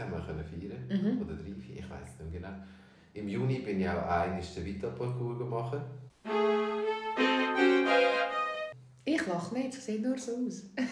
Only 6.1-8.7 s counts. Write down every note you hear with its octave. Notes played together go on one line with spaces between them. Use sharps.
A3 G#4
A4
C4 F#4 A4 C5 D#5
C#4 F#4 G4 C5 F#5 G5
B4 C5 D#5 F5 G5 G#5
D#5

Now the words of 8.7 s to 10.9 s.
Ich lache nicht, es sieht nur so aus.